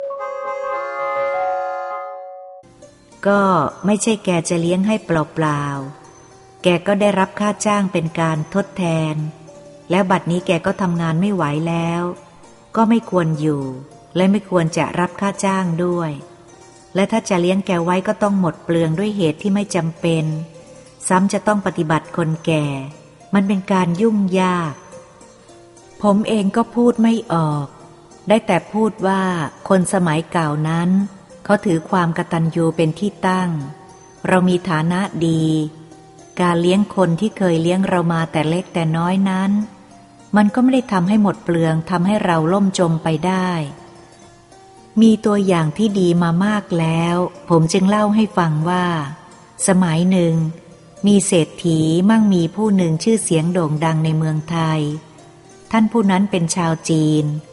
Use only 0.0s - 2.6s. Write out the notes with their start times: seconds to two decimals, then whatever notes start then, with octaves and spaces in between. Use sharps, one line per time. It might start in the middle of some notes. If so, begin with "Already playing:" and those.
Already playing: C#5
0.10 C#6
0.19 G#4 C5
0.28 C#5
0.45 G#4 C5 C#5
0.64 C#6
0.72 F4 G#4
0.80 C#6
0.99 C#5
1.16 C#5
1.34 F#5